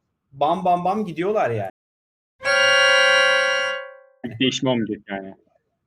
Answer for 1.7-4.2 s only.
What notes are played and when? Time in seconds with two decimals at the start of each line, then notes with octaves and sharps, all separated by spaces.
2.45 C5 C#5 G5 B5 F6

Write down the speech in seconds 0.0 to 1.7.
Bam bam bam gidiyorlar yani.